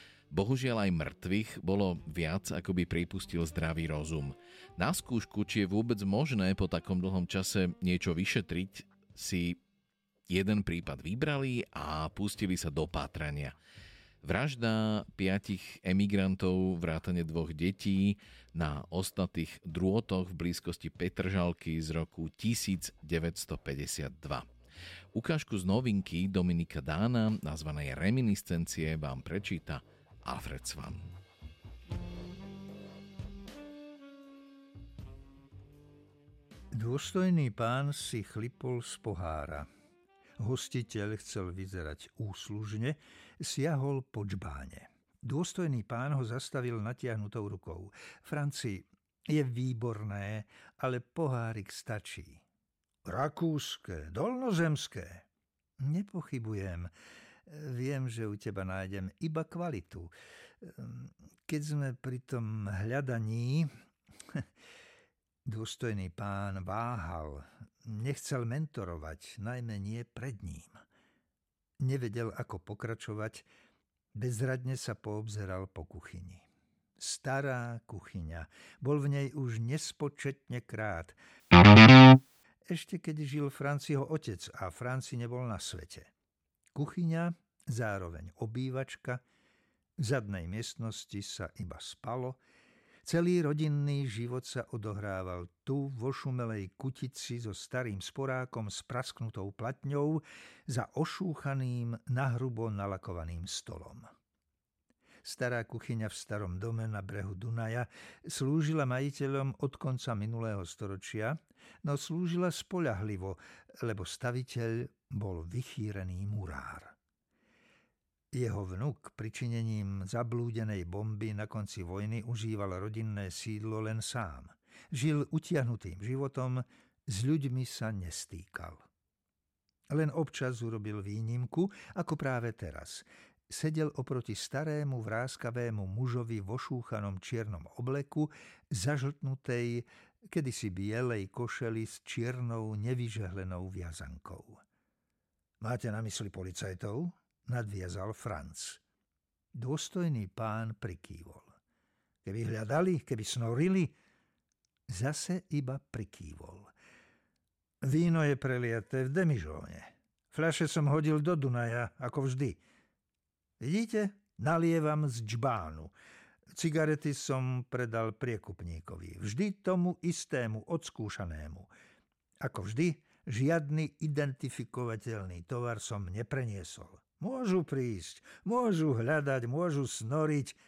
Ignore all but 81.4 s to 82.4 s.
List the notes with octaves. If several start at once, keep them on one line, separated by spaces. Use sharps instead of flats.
F2
G#2
A2
C3